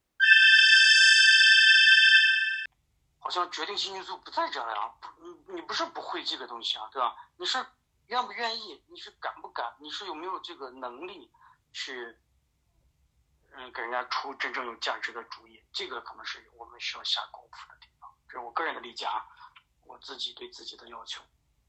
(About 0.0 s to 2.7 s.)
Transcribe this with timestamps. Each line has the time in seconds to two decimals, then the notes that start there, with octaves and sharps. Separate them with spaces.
0.20 G6 A6 E7